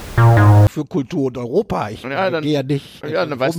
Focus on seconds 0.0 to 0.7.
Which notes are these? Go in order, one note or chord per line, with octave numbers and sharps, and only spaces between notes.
A#2
G#2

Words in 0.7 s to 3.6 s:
für Kultur und Europa. Ich ja, dann, gehe ja nicht. Ja, dann weißt